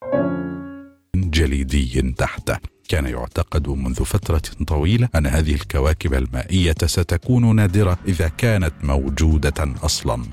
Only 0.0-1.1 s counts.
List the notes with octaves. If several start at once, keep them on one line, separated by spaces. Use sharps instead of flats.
C5
F2 D3 F3 A3 C#4 C#5